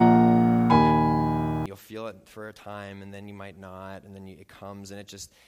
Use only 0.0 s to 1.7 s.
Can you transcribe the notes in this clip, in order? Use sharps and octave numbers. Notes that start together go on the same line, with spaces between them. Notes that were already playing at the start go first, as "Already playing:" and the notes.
Already playing: A#1 A#2 F3 F#5 A#5
D#2 D#3 G#5 B5